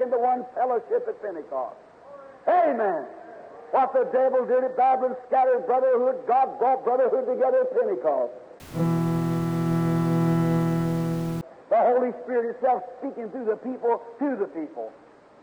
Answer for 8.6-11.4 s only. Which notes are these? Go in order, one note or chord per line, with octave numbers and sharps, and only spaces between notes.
B2 E3